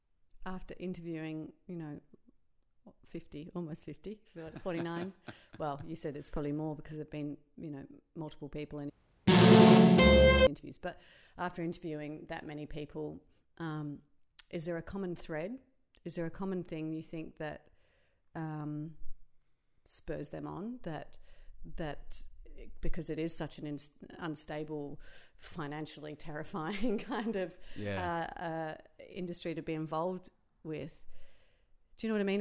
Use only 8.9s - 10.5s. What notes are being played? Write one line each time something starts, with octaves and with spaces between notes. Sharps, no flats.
A#2 C#3 F3 F#3 A3
C#2 C5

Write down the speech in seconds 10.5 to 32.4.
interviews. But after interviewing that many people, um, is there a common thread? Is there a common thing you think that um, spurs them on? That that because it is such an inst- unstable, financially terrifying kind of Yeah. uh, uh, industry to be involved with. Do you know what I mean?